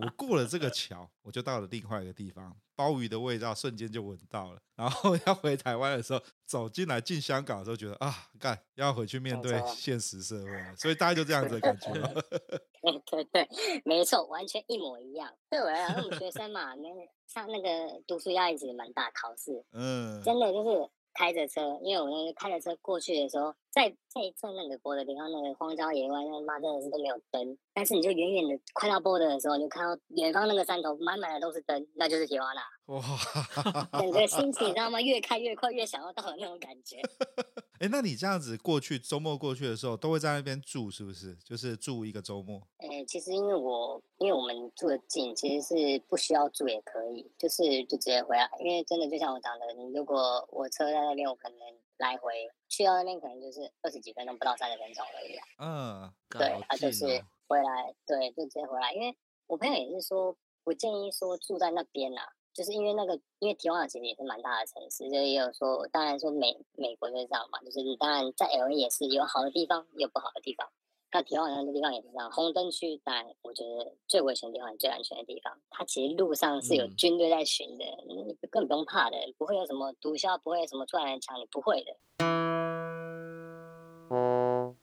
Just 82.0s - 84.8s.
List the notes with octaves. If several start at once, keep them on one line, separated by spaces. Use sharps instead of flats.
E3
B2